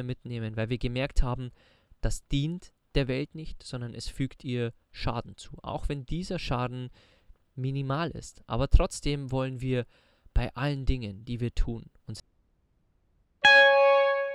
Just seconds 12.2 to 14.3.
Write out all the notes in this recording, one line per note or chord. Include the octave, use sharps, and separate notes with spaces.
C#5 G#5